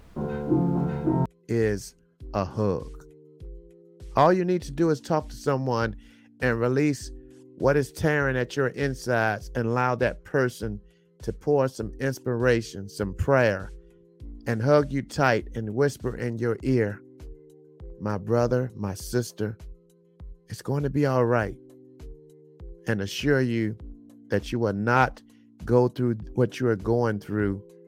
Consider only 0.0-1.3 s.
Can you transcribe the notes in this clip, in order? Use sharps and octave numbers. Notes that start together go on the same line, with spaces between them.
D2
C#3 F3
D2
C3 F3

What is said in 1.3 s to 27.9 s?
is a hug. All you need to do is talk to someone and release what is tearing at your insides and allow that person to pour some inspiration, some prayer, and hug you tight and whisper in your ear, My brother, my sister, it's going to be all right. And assure you that you will not go through what you are going through